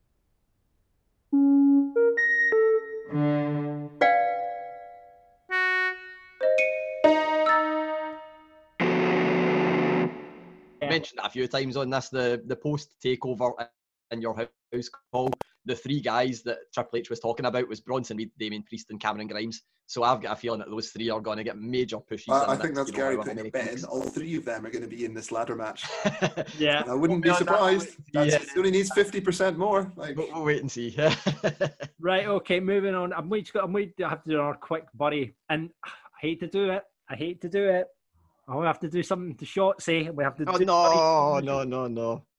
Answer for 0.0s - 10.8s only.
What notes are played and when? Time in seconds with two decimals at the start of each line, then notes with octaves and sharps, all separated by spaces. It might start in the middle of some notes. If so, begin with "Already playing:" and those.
1.32 C#4
1.96 A#4
2.17 A#6
2.52 A4
3.09 D3
4.01 B4 D5 F5 G5
5.51 F#4
6.41 C5 D#5
6.58 C#7 D#7
7.04 D#4
7.46 E6 A6
8.81 D3 F3 A3 B3 F#4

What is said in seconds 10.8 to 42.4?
I've mentioned it a few times on this the the post takeover in your house call. The three guys that Triple H was talking about was Bronson Reed, Damian Priest, and Cameron Grimes. So I've got a feeling that those three are going to get major pushes. in I, I think that's you know, Gary putting many a bet in. All three of them are going to be in this ladder match. Yeah. And I wouldn't be Well, that- surprised. That's, Yeah. It only needs 50% more. Like, But we'll wait and see. Right, okay, moving on. I'm waiting, I'm waiting to have to do our quick buddy. And I hate to do it. I hate to do it. I have to do something to short Shotzi. We have to oh do no, no, no, no.